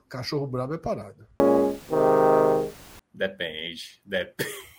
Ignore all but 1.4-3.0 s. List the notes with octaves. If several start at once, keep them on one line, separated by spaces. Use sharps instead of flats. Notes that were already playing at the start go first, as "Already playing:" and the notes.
Already playing: A#2 G#3 C#4
C3 D#3 G#3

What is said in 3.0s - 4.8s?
Depende. Depende.